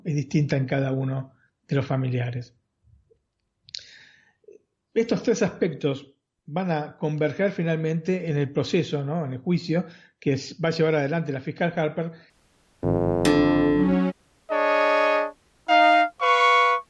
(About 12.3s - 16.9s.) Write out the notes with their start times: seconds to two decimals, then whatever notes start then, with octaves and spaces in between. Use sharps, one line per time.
12.84 G#1 F2
13.25 D3
13.74 F#3 C#4
14.51 D4 G#4 C#5 D#5
15.69 D#4 F5
16.22 B4 F5 C#6